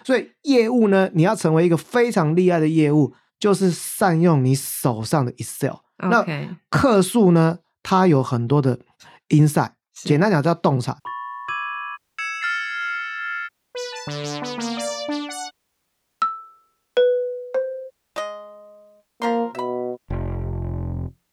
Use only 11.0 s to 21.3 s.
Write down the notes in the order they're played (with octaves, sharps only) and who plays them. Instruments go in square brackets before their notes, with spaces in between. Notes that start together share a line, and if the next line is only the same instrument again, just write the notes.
[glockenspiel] B5 C#6 A6
D6 E6 G#6 D#7 F#7
[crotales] E6 G#6 C#7 E7
F6 A6 C7
[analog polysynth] B4
A5
D3
D3
B3
A#3
D5
D4
F#5
[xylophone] E6
B4
C5
[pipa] G#3 D#5
[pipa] F3 A#4 C6 [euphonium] A#3
[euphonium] B2 [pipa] E5 B5
[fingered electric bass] F1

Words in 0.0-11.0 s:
所以业务呢，你要成为一个非常厉害的业务，就是善用你手上的 Excel。那客数呢，它有很多的 insight，简单讲叫洞察。